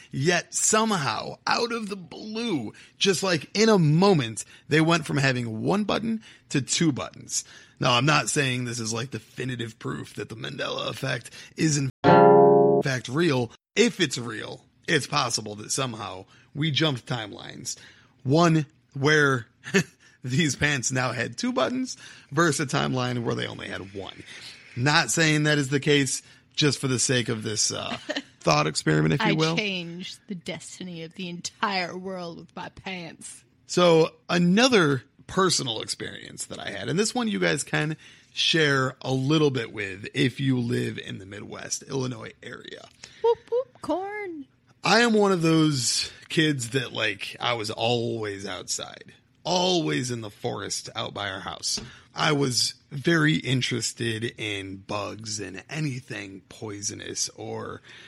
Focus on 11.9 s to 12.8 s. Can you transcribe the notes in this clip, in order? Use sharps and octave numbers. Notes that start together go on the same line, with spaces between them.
C#3 F3 G3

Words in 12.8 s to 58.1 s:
fact real. If it's real, it's possible that somehow we jumped timelines. One where these pants now had two buttons versus a timeline where they only had one. Not saying that is the case just for the sake of this uh, thought experiment, if you I will. I changed the destiny of the entire world with my pants. So another personal experience that I had, and this one you guys can share a little bit with if you live in the Midwest, Illinois area. Whoop whoop corn. I am one of those kids that like I was always outside, always in the forest out by our house. I was very interested in bugs and anything poisonous or,